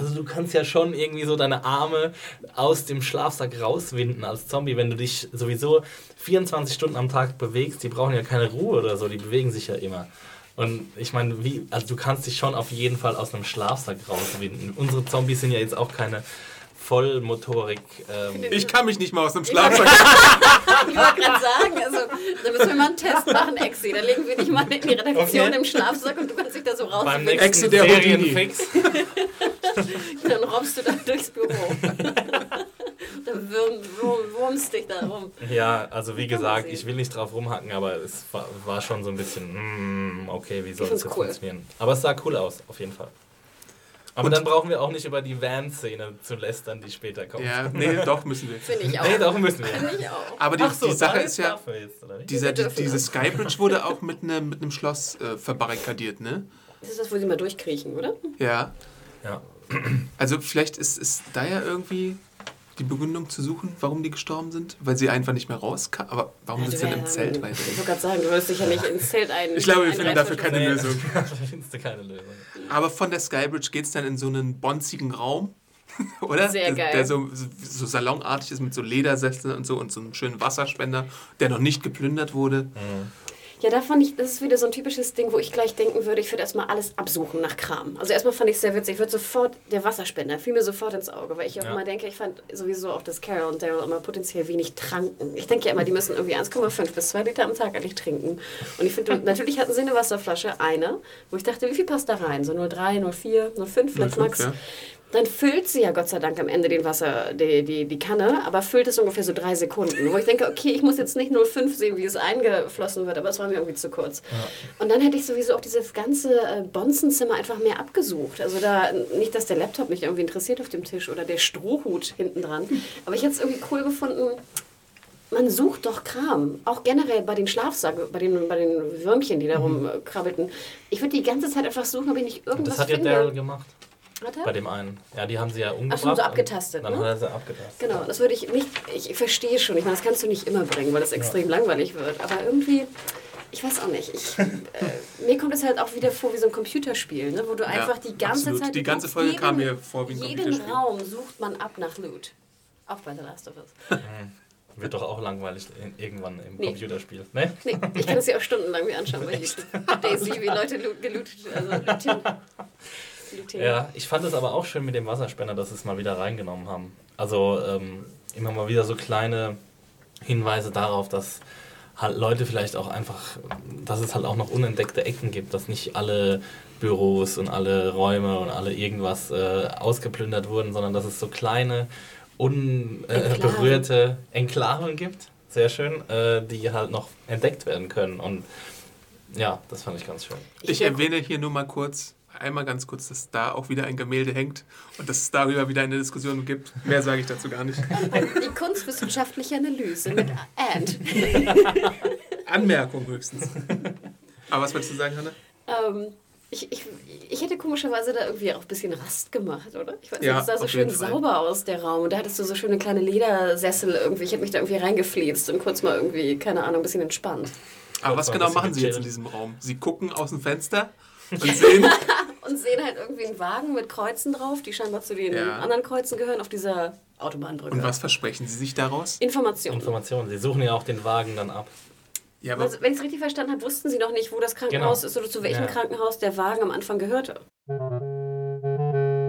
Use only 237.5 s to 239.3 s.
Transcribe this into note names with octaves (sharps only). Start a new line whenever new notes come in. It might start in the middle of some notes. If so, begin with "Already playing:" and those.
C#3
C3
B2
C#3
C#3
D3
C#3